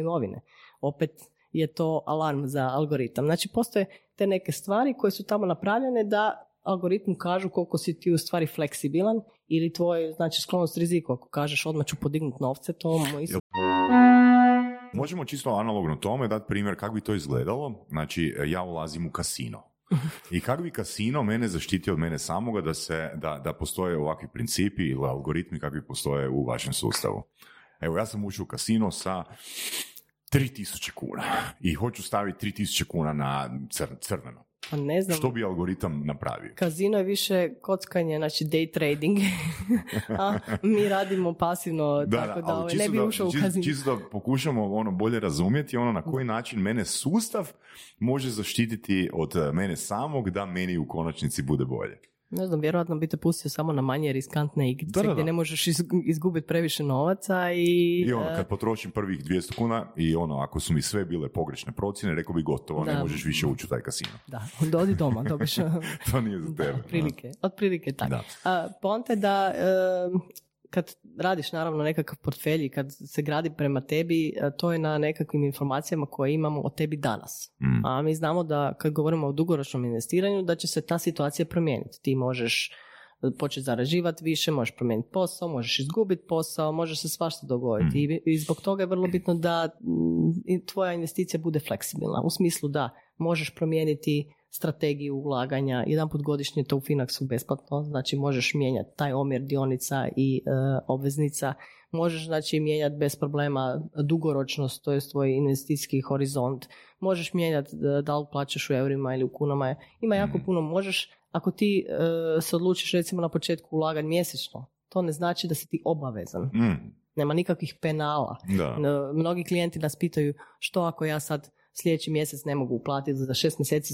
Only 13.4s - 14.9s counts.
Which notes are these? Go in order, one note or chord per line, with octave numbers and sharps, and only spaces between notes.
F#2 A#5
B3